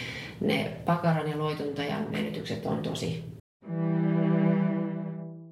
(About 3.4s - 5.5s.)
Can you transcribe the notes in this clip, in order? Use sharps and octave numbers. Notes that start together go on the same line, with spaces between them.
E3 G3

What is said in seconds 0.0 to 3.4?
ne pakaran ja loituntajan venytykset on tosi